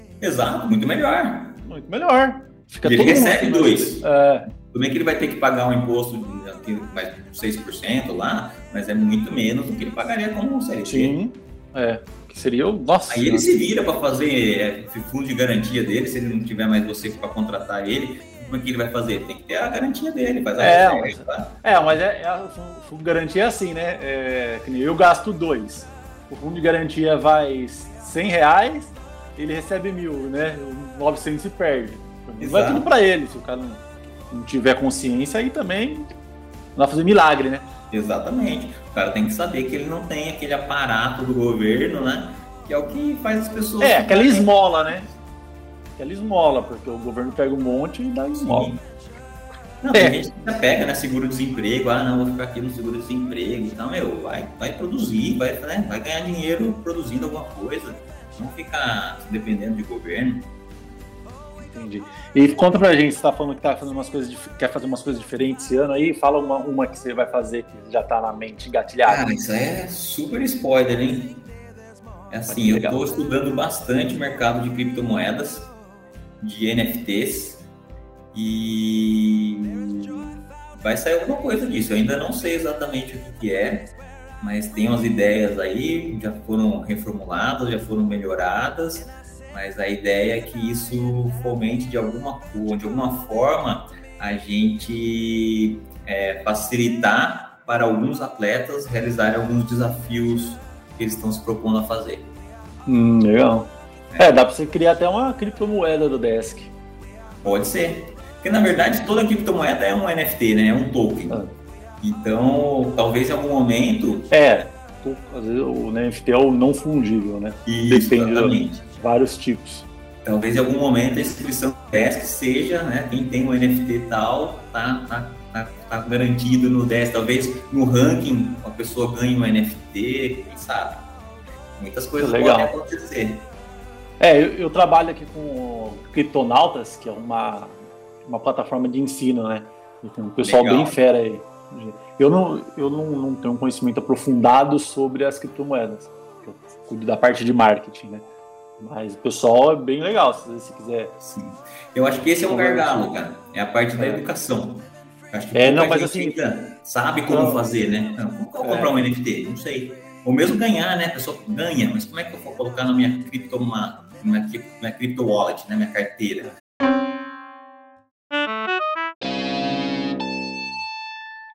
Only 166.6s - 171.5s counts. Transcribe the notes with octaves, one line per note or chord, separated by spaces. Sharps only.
C4 C#4
D4
A3
F#4
D#5
E4
C2 C#4 F5
A5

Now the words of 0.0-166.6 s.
Exato, muito melhor. Muito melhor. Fica ele recebe mundo, dois. É. Tudo bem que ele vai ter que pagar um imposto de mais 6% lá, mas é muito menos do que ele pagaria como um CLT. Sim, é. Que seria o. Nossa. Aí ele se vira para fazer é, fundo de garantia dele, se ele não tiver mais você para contratar ele como é que ele vai fazer? Tem que ter a garantia dele, faz a é, mas, tá? é, mas é, é, o fundo de garantia é assim, né? É, eu gasto dois. O fundo de garantia vai 100 reais, ele recebe mil, né? 900 se perde. Exato. Vai tudo para ele. Se o cara não, não tiver consciência, aí também não vai fazer milagre, né? Exatamente. O cara tem que saber que ele não tem aquele aparato do governo, né? Que é o que faz as pessoas. É, aquela esmola, né? Aquela esmola, porque o governo pega um monte e dá esmola. Sim. Não, é. a gente já pega, né? Seguro-desemprego, ah, não, vou ficar aqui no seguro-desemprego. Então, meu, vai, vai produzir, vai, né, vai ganhar dinheiro produzindo alguma coisa. Não ficar dependendo de governo. Entendi. E conta pra gente, você tá falando que tá fazendo umas coisas, quer fazer umas coisas diferentes esse ano aí, fala uma, uma que você vai fazer que já tá na mente gatilhada. Cara, isso é super spoiler, hein? É assim, eu estou estudando bastante o mercado de criptomoedas de NFTs e vai sair alguma coisa disso. Eu ainda não sei exatamente o que, que é, mas tem umas ideias aí, já foram reformuladas, já foram melhoradas, mas a ideia é que isso fomente de alguma, de alguma forma a gente é, facilitar para alguns atletas realizarem alguns desafios que eles estão se propondo a fazer. Hum, legal. É, dá para você criar até uma criptomoeda do Desk. Pode ser. Porque na verdade toda criptomoeda é um NFT, né? É um token. Ah. Então, talvez em algum momento. É, às vezes o NFT é o não fungível, né? Isso, Depende exatamente. de vários tipos. Talvez em algum momento a inscrição do Desk seja, né? Quem tem um NFT tal, tá, tá, tá, tá garantido no Desk. Talvez no ranking a pessoa ganhe um NFT, quem sabe? Muitas coisas podem acontecer. É, eu, eu, trabalho aqui com Criptonautas, que é uma, uma plataforma de ensino, né? E tem um pessoal Legal. bem fera aí. Eu não, eu não, não tenho um conhecimento aprofundado sobre as criptomoedas. Eu cuido da parte de marketing, né? Mas o pessoal é bem legal, se você quiser. Sim. Eu acho que esse é um gargalo, cara. É a parte da é. educação. Acho que é, não, mas assim. Sabe como não, fazer, né? Não, como é. comprar um NFT? Não sei. Ou mesmo ganhar, né? A pessoa ganha, mas como é que eu vou colocar na minha criptomoeda? Minha, minha crypto wallet, né, minha carteira.